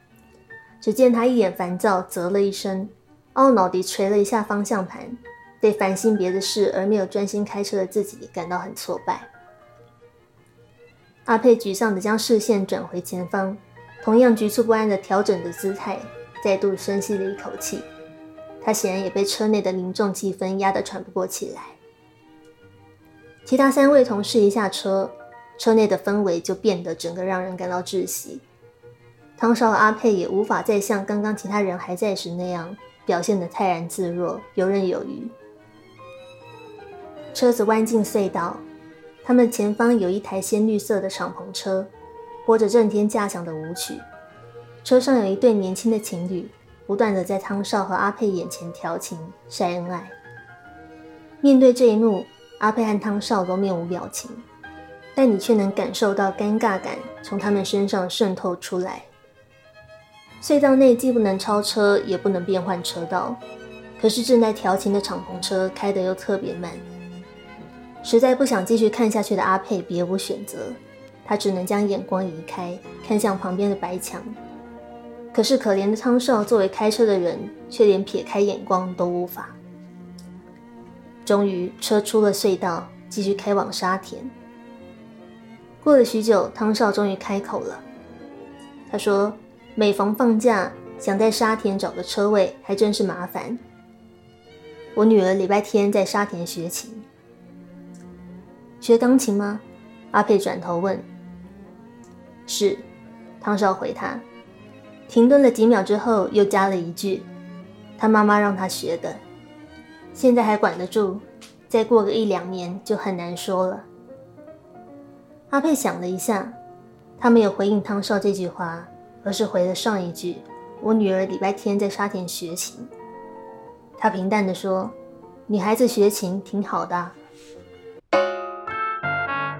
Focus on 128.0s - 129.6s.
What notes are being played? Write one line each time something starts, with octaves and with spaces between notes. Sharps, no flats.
G#3 F4 F#4 C#5 D#6
A4 E6 G6
G1 F5
C#4